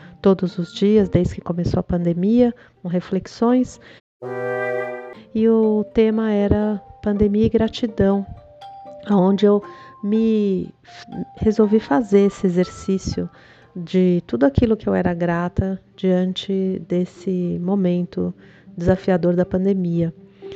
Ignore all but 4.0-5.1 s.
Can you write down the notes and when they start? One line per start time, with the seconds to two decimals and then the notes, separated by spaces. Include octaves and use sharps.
4.22 B2 G4